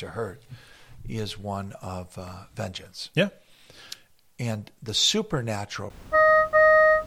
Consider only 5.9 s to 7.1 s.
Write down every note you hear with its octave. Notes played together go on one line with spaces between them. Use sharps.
D#5
D#5